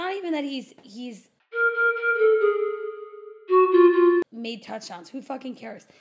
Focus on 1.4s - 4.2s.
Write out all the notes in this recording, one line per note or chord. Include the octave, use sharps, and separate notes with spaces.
A#4
A#4
A#4
A#4
A4
G#4
F#4
F4
F4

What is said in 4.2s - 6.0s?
made touchdowns. Who fucking cares?